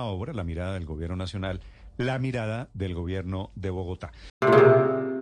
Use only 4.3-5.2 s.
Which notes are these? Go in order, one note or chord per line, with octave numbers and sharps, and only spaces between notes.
C3
A#2
C#3
C3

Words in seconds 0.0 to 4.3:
obra, la mirada del gobierno nacional, la mirada del gobierno de Bogotá.